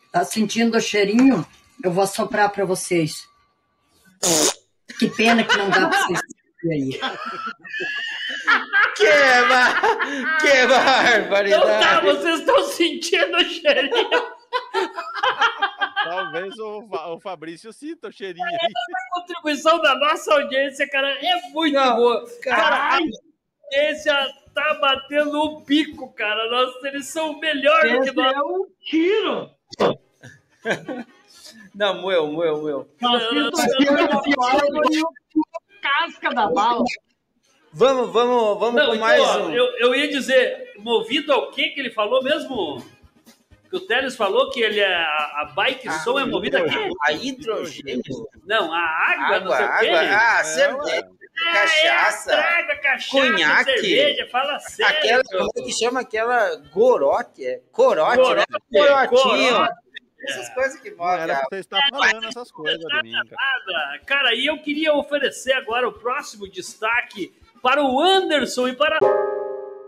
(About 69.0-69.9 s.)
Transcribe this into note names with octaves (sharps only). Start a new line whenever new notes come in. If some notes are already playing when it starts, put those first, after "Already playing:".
G4 G#4 C5 D5 D#5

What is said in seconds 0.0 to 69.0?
Tá sentindo o cheirinho? Eu vou assoprar pra vocês. Que pena que não dá pra vocês aí. Que, bar... que Então tá, barbaridade! vocês estão sentindo o cheirinho. Talvez o, o Fabrício sinta o cheirinho aí. A contribuição da nossa audiência, cara, é muito Não, boa. Cara, a caralho. audiência tá batendo o pico, cara. Nossa, eles são melhores do que Esse nós. é um tiro. Não, moeu, moeu, moeu. Casca da bala. Vamos, vamos, vamos Não, com então, mais um. eu, eu ia dizer, movido ao que que ele falou mesmo? Que o Teles falou que ele é, a, a bike som é movida a? A hidrogênio? Não, a água, não Água, sei o quê. água. Ah, É, cerveja, É, cachaça. É, traga, cachaça, conhaque. cerveja, fala sério. Aquela como é que chama aquela gorote, é? Corote, né? Corote, Corotinho. corote. Essas coisas que Não movem era pra você estar falando essas coisas cara. Nada. Cara, e eu queria oferecer agora o próximo destaque para o Anderson e para